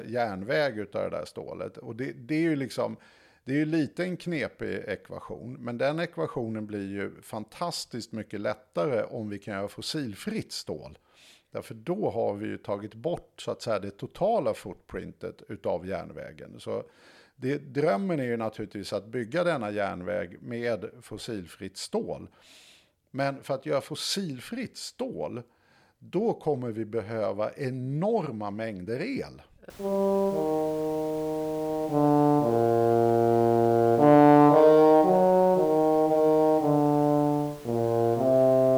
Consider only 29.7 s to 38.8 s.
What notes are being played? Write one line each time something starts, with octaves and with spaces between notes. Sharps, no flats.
G3
D#3
D3
A#2
D3
D#3
F#3
D#3
D#3
D3
A#2
C3